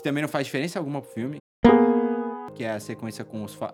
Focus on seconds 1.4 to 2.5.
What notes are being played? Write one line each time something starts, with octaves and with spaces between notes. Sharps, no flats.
A#3 B3 G#4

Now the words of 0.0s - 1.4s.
também não faz diferença alguma pro filme,